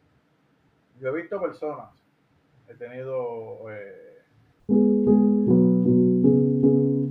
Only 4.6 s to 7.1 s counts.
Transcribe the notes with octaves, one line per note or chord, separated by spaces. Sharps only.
G#3 B3 G#4
G#3 B3 G#4
B2 F#3 B3
B2 F#3 B3
C#3 B3 G#4
C#3 B3 G#4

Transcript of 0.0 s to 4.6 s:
yo he visto personas, he tenido eh,